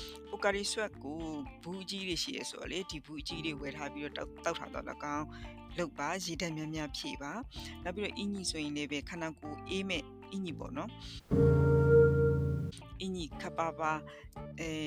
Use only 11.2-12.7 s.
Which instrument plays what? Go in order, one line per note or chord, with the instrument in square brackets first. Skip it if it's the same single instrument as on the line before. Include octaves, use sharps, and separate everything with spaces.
[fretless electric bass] E2 G2 C#3 [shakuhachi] A#4